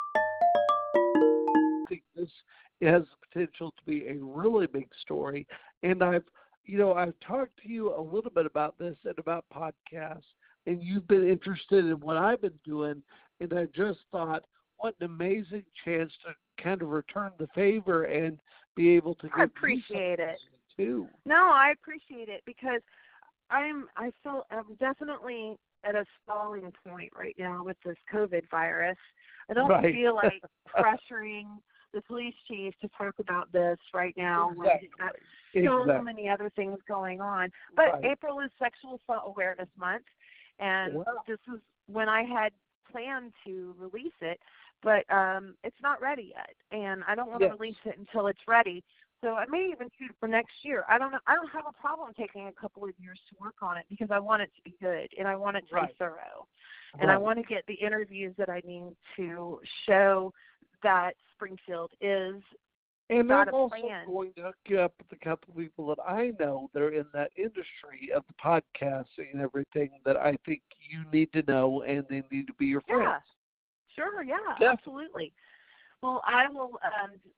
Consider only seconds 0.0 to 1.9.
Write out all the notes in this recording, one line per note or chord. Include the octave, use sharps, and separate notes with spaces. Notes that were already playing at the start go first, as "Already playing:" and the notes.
Already playing: D6
D#5 A5
F5
D5
D6
F4 D5
D#4
A#4
A5
D#4